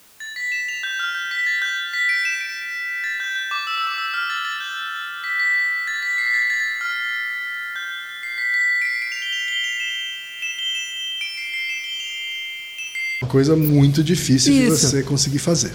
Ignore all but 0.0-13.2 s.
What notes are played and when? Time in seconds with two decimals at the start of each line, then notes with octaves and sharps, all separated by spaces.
0.20 A6
0.36 B6
0.52 E7
0.69 F7
0.83 G6
0.99 F6
1.15 G6
1.31 B6
1.46 A6
1.62 G6
1.94 B6
2.09 D7
2.25 E7
2.41 D7
3.04 A6
3.20 G6
3.35 G6
3.51 D6
3.67 E6
3.77 E6
3.87 D6
3.98 E6
4.14 F6
4.30 A6
4.45 A6
4.60 G6
5.24 B6
5.39 B6
5.87 A6
6.03 B6
6.18 C7
6.26 B6
6.34 A6
6.50 A6
6.60 A6
6.81 F6
7.76 G6
8.23 C7
8.38 B6
8.54 B6
8.82 D7
8.85 C7
9.02 D7
9.12 F7
9.22 G7
9.33 F7
9.48 G7
9.64 F7
9.80 E7
10.42 E7
10.59 G7
10.75 E7
11.21 D7
11.38 C7
11.54 C7
11.69 E7
11.84 G7
12.00 F7
12.78 E7
12.95 C7